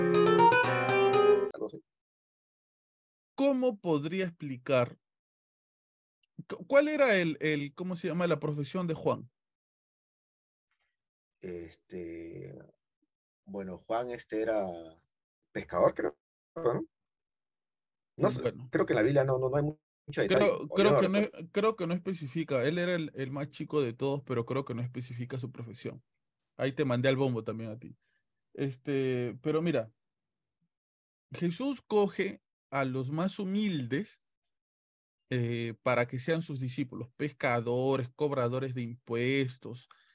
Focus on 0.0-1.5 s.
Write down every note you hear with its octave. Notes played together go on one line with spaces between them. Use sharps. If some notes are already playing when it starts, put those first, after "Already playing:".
Already playing: C#3 F3 C4
G#4
A4
A#4
B4
B2 G3 C4 F#4
G4
G#4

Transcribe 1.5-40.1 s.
algo así. ¿Cómo podría explicar? ¿Cuál era el, el, cómo se llama, la profesión de Juan? Este, bueno, Juan este era pescador, creo, ¿no? No sé, creo que en la Biblia no, no, hay mucho Creo, creo, que no, creo que no especifica, él era el, más chico de todos, pero creo que no especifica su profesión. Ahí te mandé al bombo también a ti. Este, pero mira, Jesús coge a los más humildes eh, para que sean sus discípulos, pescadores, cobradores de impuestos,